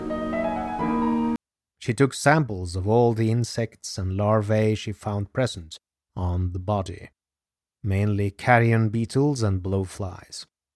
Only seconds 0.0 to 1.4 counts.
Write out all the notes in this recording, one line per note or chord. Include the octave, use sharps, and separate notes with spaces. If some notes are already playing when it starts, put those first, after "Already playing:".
Already playing: F#3 A#3 D#4
D#5
E5
G#5
F#5
G#5
D#3 A#3 D#4 B5
A#5